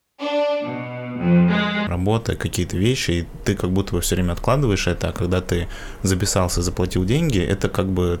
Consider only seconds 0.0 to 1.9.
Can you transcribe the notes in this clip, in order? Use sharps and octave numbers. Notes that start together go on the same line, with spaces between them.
D4
B2
F2
G#3